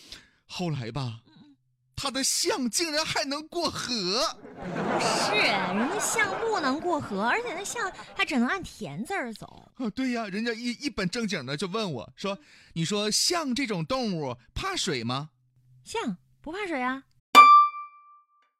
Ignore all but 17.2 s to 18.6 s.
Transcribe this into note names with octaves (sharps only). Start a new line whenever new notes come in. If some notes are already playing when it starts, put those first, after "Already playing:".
D6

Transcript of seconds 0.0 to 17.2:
后来吧，他的象竟然还能过河。是，人家象不能过河，而且那象还只能按田字儿走。啊，对呀，人家一一本正经的就问我说：“你说象这种动物怕水吗象不怕水啊？？”